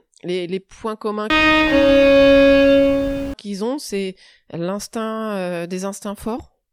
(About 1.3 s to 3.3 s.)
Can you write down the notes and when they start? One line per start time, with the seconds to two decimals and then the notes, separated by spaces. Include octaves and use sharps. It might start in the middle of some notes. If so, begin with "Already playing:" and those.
Already playing: D#4
1.69 C#4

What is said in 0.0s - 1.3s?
les, les points communs